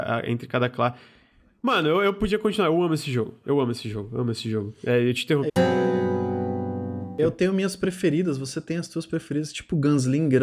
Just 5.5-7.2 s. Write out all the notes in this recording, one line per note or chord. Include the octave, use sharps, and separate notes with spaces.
G2 B2 F#3 C4 G#4 B4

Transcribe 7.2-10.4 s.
Eu tenho minhas preferidas. Você tem as tuas preferidas, tipo Gunslinger.